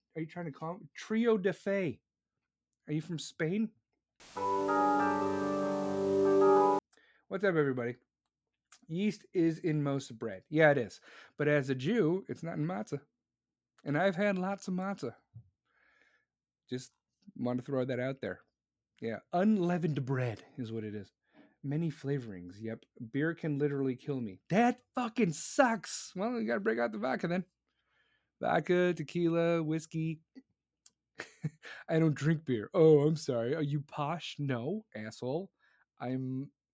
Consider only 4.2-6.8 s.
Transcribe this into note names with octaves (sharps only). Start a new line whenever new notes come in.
G2 A4 B4
D3
G#4 A#4
F#3
G2 G4 A4
G2
D3
F#3
G2
G2
D3 G4 A4
F#3 G#4 A#4
A4 B4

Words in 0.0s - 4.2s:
are you trying to call Trio de Fe? Are you from Spain?